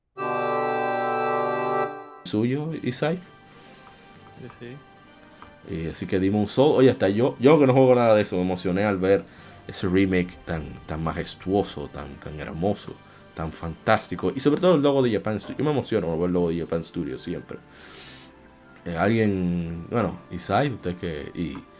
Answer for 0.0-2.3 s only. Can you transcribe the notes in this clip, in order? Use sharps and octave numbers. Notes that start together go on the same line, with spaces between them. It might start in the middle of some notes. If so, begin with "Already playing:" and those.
B2 D3 G4 E6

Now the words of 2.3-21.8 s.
suyo, Isai. Sí, sí. Eh, así que dimos un Soul, oye, hasta yo, yo que no juego nada de eso, me emocioné al ver ese remake tan, tan majestuoso, tan, tan hermoso, tan fantástico. Y sobre todo el logo de Japan Studio. Yo me emociono al ver el logo de Japan Studio siempre. Eh, alguien, bueno, Isai, usted que, y,